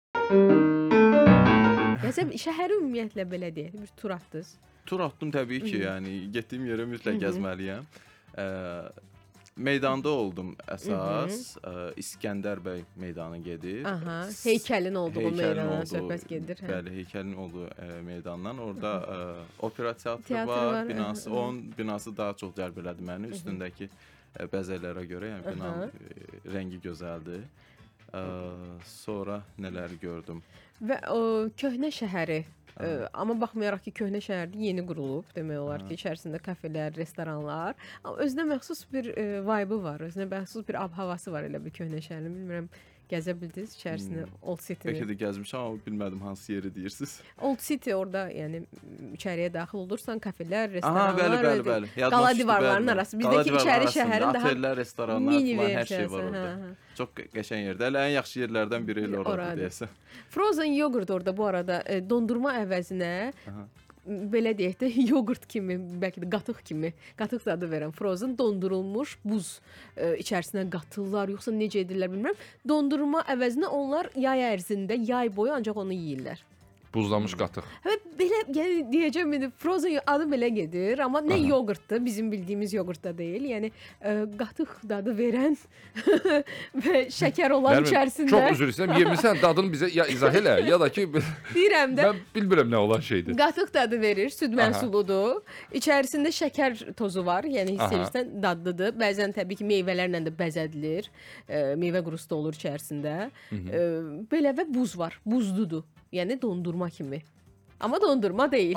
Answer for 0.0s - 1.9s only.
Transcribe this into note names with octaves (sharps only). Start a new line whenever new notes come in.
A#4
G3
D#3
A3
D4
B1
A2
A#4
A2